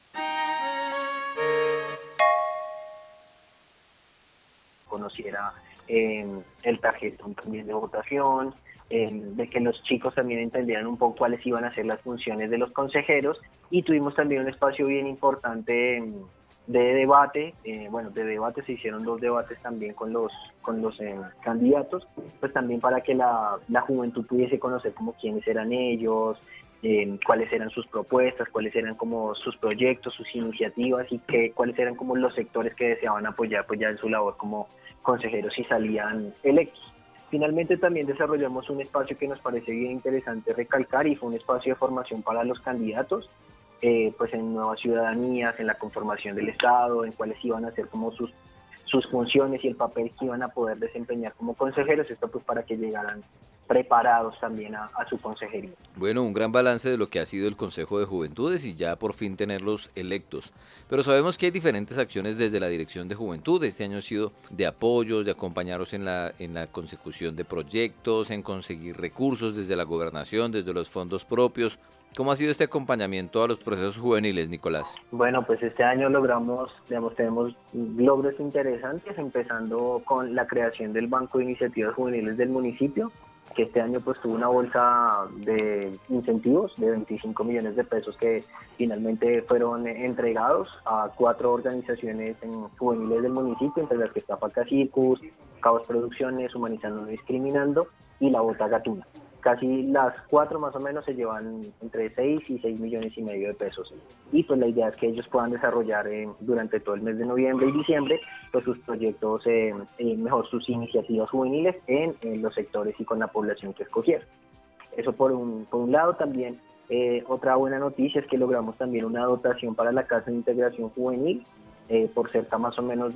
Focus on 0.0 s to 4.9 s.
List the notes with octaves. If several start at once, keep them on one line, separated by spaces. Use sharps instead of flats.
D#4 G5 A#5
C#4
C#5
D3 A#4 C#5 D#5
D#5 F5 G#5 C#6 A#6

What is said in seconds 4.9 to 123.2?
conociera el tarjetón también de votación, de que los chicos también entendieran un poco cuáles iban a ser las funciones de los consejeros y tuvimos también un espacio bien importante de debate, eh, bueno, de debate se hicieron dos debates también con los con los em, candidatos, pues también para que la, la juventud pudiese conocer como quiénes eran ellos, cuáles eran sus propuestas, cuáles eran como sus proyectos, sus iniciativas y que, cuáles eran como los sectores que deseaban apoyar pues ya en su labor como consejeros si salían electos. Finalmente también desarrollamos un espacio que nos parece bien interesante recalcar y fue un espacio de formación para los candidatos, eh, pues en nuevas ciudadanías, en la conformación del Estado, en cuáles iban a ser como sus sus funciones y el papel que iban a poder desempeñar como consejeros, esto pues para que llegaran preparados también a, su consejería. Bueno, un gran balance de lo que ha sido el Consejo de Juventudes y ya por fin tenerlos electos. Pero sabemos que hay diferentes acciones desde la Dirección de Juventud. Este año ha sido de apoyos, de acompañaros en la, en la consecución de proyectos, en conseguir recursos desde la gobernación, desde los fondos propios. ¿Cómo ha sido este acompañamiento a los procesos juveniles, Nicolás? Bueno, pues este año logramos, digamos, tenemos logros interesantes, empezando con la creación del Banco de Iniciativas Juveniles del municipio, que este año pues tuvo una bolsa de incentivos de 25 millones de pesos que finalmente fueron entregados a cuatro organizaciones juveniles del municipio, entre las que está Paca Circus, Cabos Producciones, Humanizando No Discriminando y La Bota Gatuna casi las cuatro más o menos se llevan entre 6 y 6 millones y medio de pesos. Y pues la idea es que ellos puedan desarrollar eh, durante todo el mes de noviembre y diciembre pues sus proyectos, eh, eh, mejor sus iniciativas juveniles en, los sectores y con la población que escogieron. Eso por un, por un lado también. otra buena noticia es que logramos también una dotación para la Casa de Integración Juvenil eh, por cerca más o menos